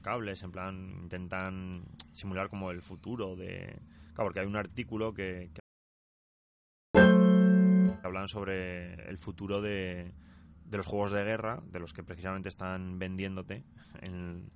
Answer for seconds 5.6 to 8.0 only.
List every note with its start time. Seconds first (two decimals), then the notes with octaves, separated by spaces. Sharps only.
6.95 F#3 A3 C5 G6